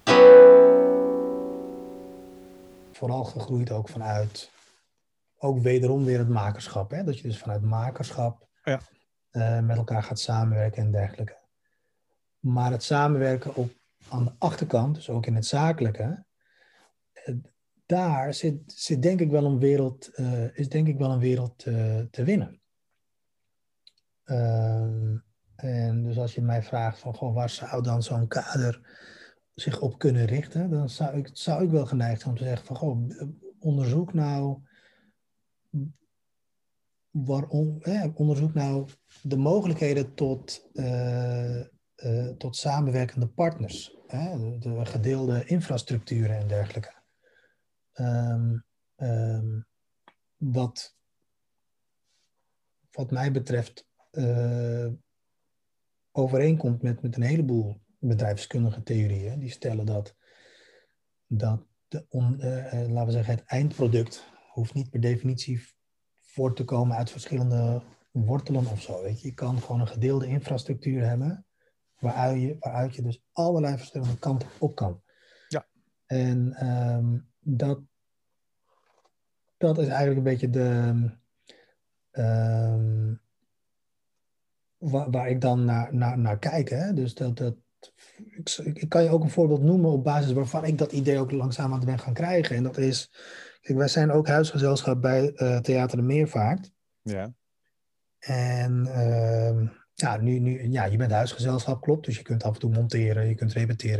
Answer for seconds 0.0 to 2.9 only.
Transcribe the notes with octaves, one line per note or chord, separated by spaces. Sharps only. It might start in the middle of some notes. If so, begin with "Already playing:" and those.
F#3 B3 C#4 E4 G4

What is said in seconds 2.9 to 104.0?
vooral gegroeid ook vanuit, ook wederom weer het makerschap. Hè? Dat je dus vanuit makerschap ja. met elkaar gaat samenwerken en dergelijke. Maar het samenwerken op, aan de achterkant, dus ook in het zakelijke, daar zit, zit denk ik wel een wereld, is denk ik wel een wereld te winnen. Uh, en dus als je mij vraagt van goh, waar zou dan zo'n kader zich op kunnen richten, dan zou ik, zou ik wel geneigd zijn om te zeggen van goh, onderzoek nou waarom, eh, onderzoek nou de mogelijkheden tot, uh, uh, tot samenwerkende partners, de, de gedeelde infrastructuren en dergelijke. Um, um, wat, wat mij betreft overeenkomt met, met een heleboel bedrijfskundige theorieën. Die stellen dat, dat de on, uh, laten we zeggen, het eindproduct hoeft niet per definitie voort te komen uit verschillende wortelen of zo. Weet je. je kan gewoon een gedeelde infrastructuur hebben waaruit je, waaruit je dus allerlei verschillende kanten op kan. Ja. En um, dat, dat is eigenlijk een beetje de. Um, waar, waar, ik dan naar, naar, naar kijk. Hè? Dus dat, dat, ik, ik, kan je ook een voorbeeld noemen op basis waarvan ik dat idee ook langzaam aan het ben gaan krijgen. En dat is. Kijk, wij zijn ook huisgezelschap bij uh, Theater de Meervaart. Ja. En uh, ja, nu, nu, ja, je bent huisgezelschap, klopt. Dus je kunt af en toe monteren, je kunt repeteren